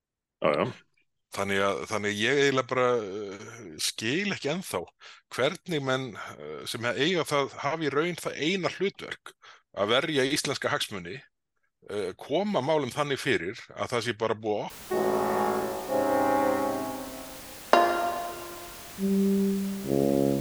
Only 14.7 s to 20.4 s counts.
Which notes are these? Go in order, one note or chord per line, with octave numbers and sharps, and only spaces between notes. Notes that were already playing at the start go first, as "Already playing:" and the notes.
A1 G#3 F#4
G#2 C3 C4 C#4
F4
G3
C#2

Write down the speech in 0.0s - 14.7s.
Já, já. Þannig að, þannig að ég eiginlega bara uh, skil ekki ennþá hvernig menn uh, sem eiga það hafi raun það eina hlutverk að verja íslenska hagsmuni uh, koma málum þannig fyrir að það sé bara búið að